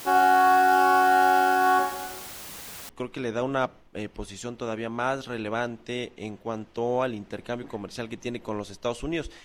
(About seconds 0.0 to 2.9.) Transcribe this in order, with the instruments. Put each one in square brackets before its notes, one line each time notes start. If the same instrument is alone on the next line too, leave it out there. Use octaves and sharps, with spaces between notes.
[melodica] C#4 F#4